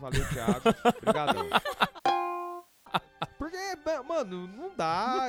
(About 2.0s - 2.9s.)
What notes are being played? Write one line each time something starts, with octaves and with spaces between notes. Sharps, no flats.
F4 G5 G#5